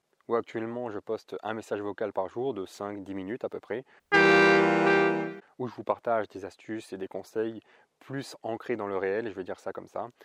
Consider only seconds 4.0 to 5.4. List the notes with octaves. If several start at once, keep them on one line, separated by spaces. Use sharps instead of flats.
E3 G3 A#3 F4 G4
G4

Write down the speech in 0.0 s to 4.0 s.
actuellement je poste un message vocal par jour de 5-10 minutes à peu près,